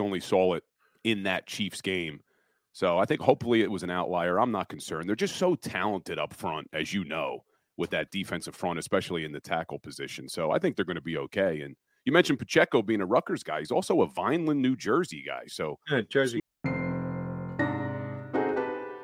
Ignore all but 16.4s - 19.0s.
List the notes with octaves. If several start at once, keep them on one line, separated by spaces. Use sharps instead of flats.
F1 C4 C7
G#2 C3 D4 A#6
C4 D#4 F#4 G#4 A4
G4 B4 A5